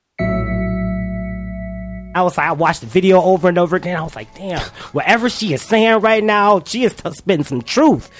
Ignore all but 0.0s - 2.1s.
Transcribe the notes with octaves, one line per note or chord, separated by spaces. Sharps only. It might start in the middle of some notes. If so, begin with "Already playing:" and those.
A#1 A2 F#3 E5 B6 C#7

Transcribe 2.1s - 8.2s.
I was like I watched the video over and over again. I was like, damn, whatever she is saying right now, she is t- spitting some truth.